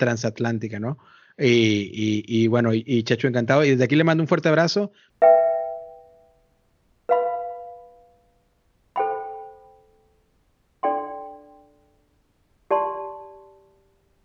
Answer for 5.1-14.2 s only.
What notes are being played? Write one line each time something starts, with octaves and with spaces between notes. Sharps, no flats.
B4 E5 G5
B4 F5 B5
A4 C5 G5 B5
D4 A4 D5 G5 C6
G4 D5 A5 C6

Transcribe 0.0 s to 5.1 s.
transatlántica, ¿no? Y, bueno, y, y, Chacho encantado. Y desde aquí le mando un fuerte abrazo.